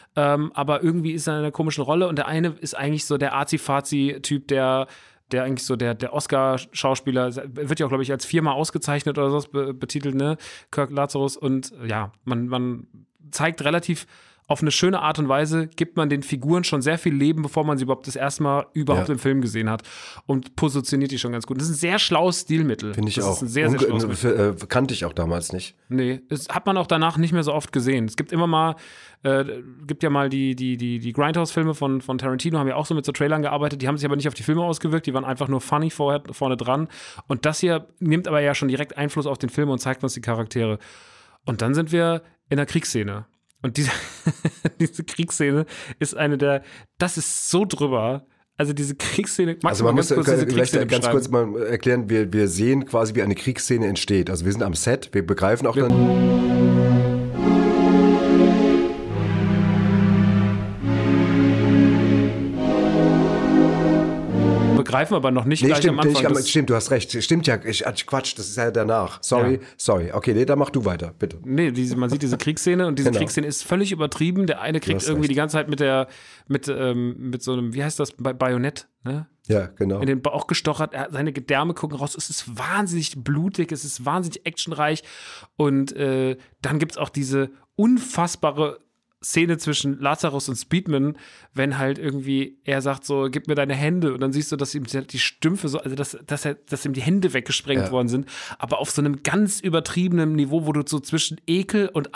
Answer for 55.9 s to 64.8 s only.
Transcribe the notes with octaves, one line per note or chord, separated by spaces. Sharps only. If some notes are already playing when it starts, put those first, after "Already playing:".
Already playing: B2 F#3 B3
F#3 A3 C#4 F4 G#4
G#2 E3 G3
A2 F3 G#3 C#4
E3 G#3 C4 D#4 F#4
A2 F#3 A#3 D4